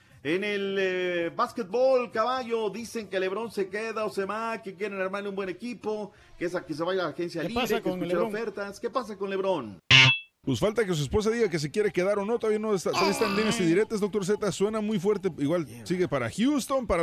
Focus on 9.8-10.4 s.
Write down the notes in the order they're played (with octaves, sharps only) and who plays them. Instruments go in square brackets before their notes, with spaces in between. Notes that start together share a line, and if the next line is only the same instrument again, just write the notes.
[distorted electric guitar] C3